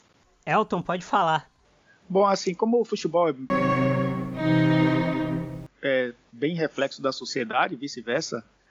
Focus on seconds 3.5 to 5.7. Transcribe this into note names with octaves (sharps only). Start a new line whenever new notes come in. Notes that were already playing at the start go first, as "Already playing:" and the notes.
Already playing: C3 D#3 F#3 C#5
C3 E3 D#4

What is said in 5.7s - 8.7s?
é bem reflexo da sociedade e vice-versa,